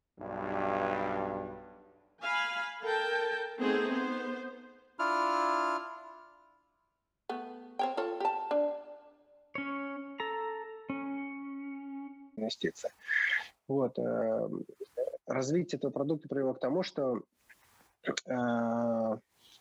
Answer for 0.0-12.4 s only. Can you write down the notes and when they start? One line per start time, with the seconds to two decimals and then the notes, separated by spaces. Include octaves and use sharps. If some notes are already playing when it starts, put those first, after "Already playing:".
0.20 B1 G2
2.23 F5 G#5 B5
2.82 A4 A#4 G5 A5
3.61 A3 B3 C4 D#4 G#4 C5
3.92 B3 C5
4.99 D4 E4 F4 F6
7.29 A3 B3
7.79 C4 C#5 G5
7.97 F4 A4 C#5
8.20 G4 A5
8.51 D4
9.55 C#4 C#5
10.20 A4 A#5
10.90 C#4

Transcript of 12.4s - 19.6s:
инвестиции. Вот. Э, развитие этого продукта привело к тому, что э,